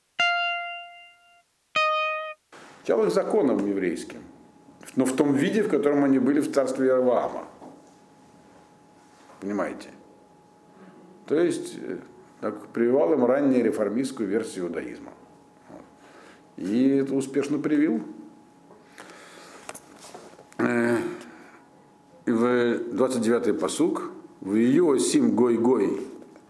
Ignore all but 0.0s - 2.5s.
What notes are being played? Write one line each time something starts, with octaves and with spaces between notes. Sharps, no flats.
F5
D#5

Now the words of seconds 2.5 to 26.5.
Учил их законам еврейским, но в том виде, в котором они были в царстве Иерваама. Понимаете? То есть э, так, прививал им ранее реформистскую версию иудаизма. И это успешно привил. Э, и в 29-й посук в ее сим гой гой